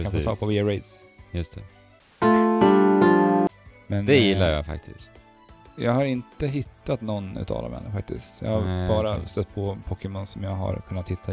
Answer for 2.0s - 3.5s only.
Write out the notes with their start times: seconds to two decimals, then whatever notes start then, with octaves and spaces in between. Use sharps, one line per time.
2.22 A3 F4
2.61 G3 D4
3.01 F3 F4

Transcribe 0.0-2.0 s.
kan få precis. tag på via raids. Just det.